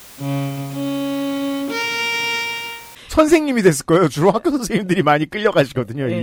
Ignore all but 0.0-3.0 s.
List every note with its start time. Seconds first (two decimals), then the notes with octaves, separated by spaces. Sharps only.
0.20 C#3
0.74 C#4
1.71 A#4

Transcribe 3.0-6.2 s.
선생님이 됐을 거예요. 주로 학교 선생님 들이 많이 끌려가시거든요, 네.